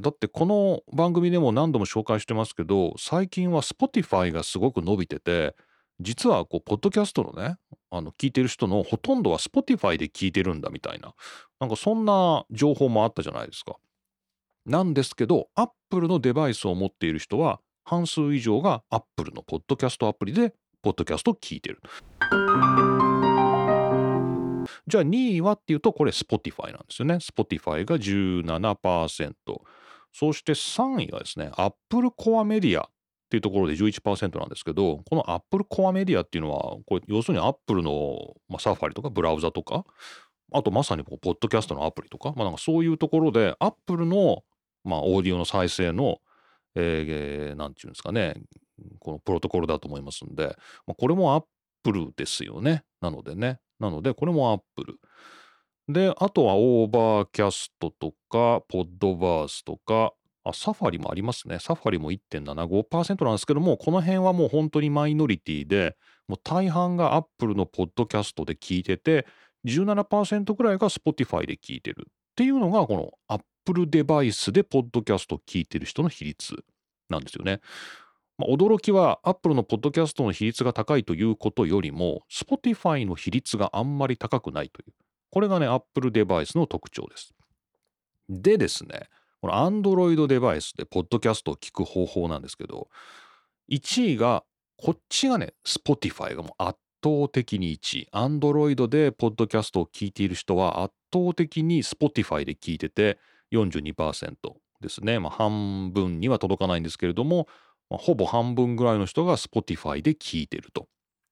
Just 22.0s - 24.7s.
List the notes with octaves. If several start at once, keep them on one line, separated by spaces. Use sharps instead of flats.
G6
G3 F6
D#6
C3
D6
G3 D6
C3 C6
G3 A#5
G5
C3
F5
G3 D#5
C3
F3
C3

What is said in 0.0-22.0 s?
だってこの番組でも何度も紹介してますけど、最近は Spotify がすごく伸びてて、実はこう、ポッドキャストのね、あの、聞いてる人のほとんどは Spotify で聞いてるんだみたいな、なんかそんな情報もあったじゃないですか。なんですけど、Apple のデバイスを持っている人は、半数以上が Apple のポッドキャストアプリで、ポッドキャストを聞いてる。